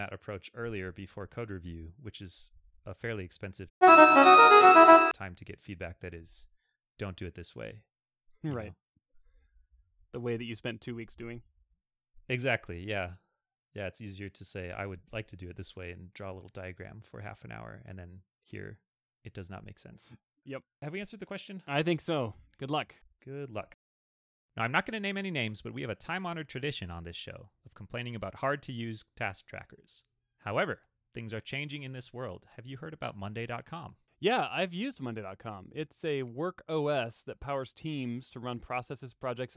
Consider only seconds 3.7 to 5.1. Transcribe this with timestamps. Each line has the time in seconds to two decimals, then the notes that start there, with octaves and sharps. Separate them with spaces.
3.82 F#4
3.88 E4 E6
3.97 D#4
4.16 C#4
4.25 F#4 D#6
4.38 A#4
4.50 G#4
4.62 F#4 E6
4.75 E4
4.87 E4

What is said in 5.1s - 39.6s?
time to get feedback that is don't do it this way. right. know? The way that you spent 2 weeks doing. Exactly. Yeah. Yeah. It's easier to say, I would like to do it this way and draw a little diagram for half an hour. And then here, it does not make sense. Yep. Have we answered the question? I think so. Good luck. Good luck. Now, I'm not going to name any names, but we have a time honored tradition on this show of complaining about hard to use task trackers. However, things are changing in this world. Have you heard about Monday.com? Yeah, I've used Monday.com. It's a work OS that powers teams to run processes, projects,